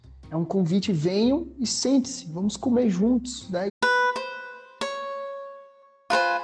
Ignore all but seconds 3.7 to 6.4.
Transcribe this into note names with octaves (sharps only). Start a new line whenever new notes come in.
B4
C5
C#5
F4 B4 C5 G#5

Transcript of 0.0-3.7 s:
É um convite, venham e sente-se, vamos comer juntos, né?